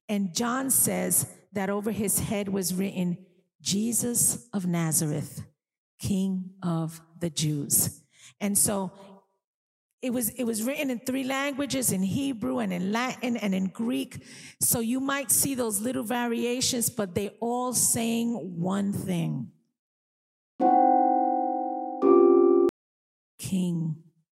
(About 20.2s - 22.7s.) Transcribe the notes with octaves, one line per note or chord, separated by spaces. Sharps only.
C4 D#4 E4 C5 F#5 G5
C4 C#4 F4 G4 B4 D6